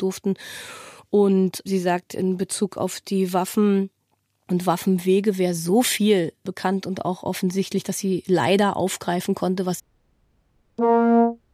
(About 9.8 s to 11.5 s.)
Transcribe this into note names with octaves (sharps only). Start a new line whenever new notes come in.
A#3